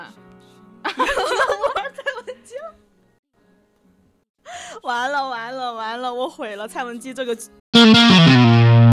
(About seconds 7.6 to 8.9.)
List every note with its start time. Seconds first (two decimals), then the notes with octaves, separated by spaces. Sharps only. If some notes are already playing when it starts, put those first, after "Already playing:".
7.75 A#3
7.85 A3
7.94 A#3
8.10 F#3
8.18 E3
8.26 C3
8.35 B2
8.44 A#2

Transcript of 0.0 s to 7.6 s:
啊！完了完了完了，我毁了蔡文姬这个